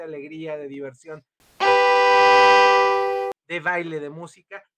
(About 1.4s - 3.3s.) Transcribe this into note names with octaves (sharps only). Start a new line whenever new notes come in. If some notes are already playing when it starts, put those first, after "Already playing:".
G4 B4